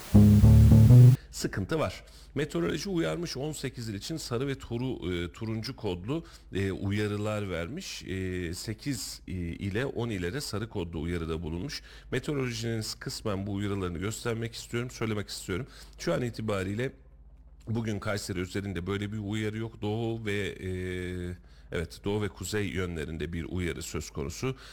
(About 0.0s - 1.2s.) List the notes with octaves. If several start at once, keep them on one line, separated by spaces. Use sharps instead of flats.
D2 G#2 G#3
D2 A2 A3
A2 D3 A3
B2 B3
D3